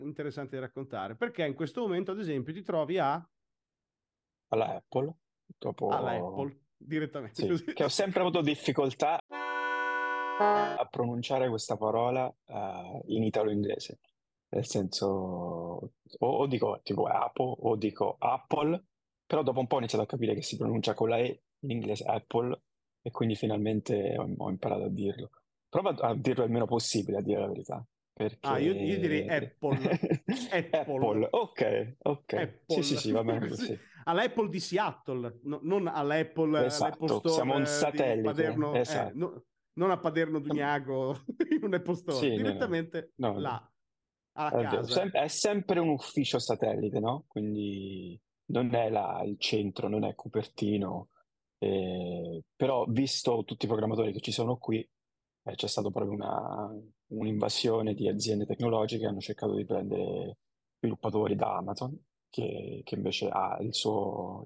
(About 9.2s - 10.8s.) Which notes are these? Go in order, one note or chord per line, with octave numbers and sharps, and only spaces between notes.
D4 F#4 B4
G#3
D3 F4 D5